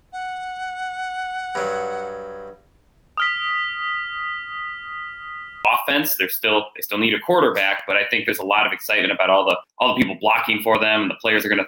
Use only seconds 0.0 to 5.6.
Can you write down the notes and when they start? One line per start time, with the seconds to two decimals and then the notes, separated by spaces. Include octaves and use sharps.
0.13 F#5
1.55 G2 F#3
3.17 D#6 F6 B6